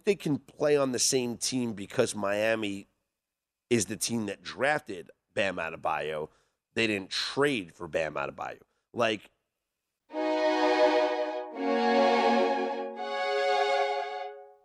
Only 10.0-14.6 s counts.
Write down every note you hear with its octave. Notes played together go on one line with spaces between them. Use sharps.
D#4 F#4 B4 D#5 G#5
A#3 C#4 F#4 C#5 G#5
G#4 C#5 F#5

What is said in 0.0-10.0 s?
they can play on the same team because Miami is the team that drafted Bam Adebayo. They didn't trade for Bam Adebayo. Like